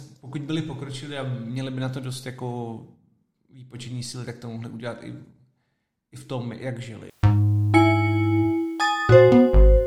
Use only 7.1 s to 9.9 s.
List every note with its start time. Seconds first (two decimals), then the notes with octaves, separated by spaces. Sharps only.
7.23 G#2
7.74 E4 G#5 C#7
8.80 G#5 D#6 A6
9.09 A#2 F#4 C5
9.32 B3
9.53 G#1